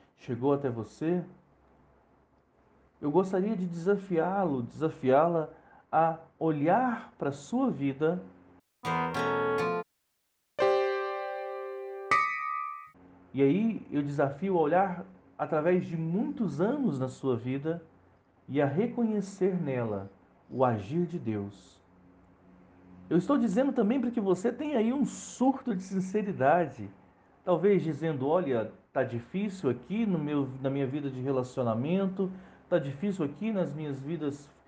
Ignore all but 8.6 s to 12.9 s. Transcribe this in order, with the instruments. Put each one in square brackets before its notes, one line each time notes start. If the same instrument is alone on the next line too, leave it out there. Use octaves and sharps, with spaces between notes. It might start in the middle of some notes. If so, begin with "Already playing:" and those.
[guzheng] E2 A#4 C5 [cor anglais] B3
[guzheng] B2 A3 A#5 [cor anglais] C#4
[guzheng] F3 F4
[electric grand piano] G4 C5 D5
D6 D#6 A#6 B6 C#7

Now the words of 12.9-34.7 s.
e aí eu desafio a olhar através de muitos anos na sua vida e a reconhecer nela o agir de Deus. Eu estou dizendo também para que você tenha aí um surto de sinceridade, talvez dizendo, olha, tá difícil aqui no meu, na minha vida de relacionamento, tá difícil aqui nas minhas vidas,